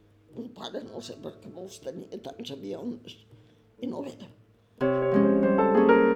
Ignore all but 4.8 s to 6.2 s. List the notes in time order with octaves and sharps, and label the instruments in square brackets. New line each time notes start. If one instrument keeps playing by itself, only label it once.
[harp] C3 [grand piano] C#5
[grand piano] C#5
[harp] F3 G#3 C#4
[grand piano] C5
[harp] G3 [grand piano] C5
[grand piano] A4
[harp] A#3 C#4 [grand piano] G#4
[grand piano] A#4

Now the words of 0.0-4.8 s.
Mon pare no sé per què molts tenia tants avions i no era.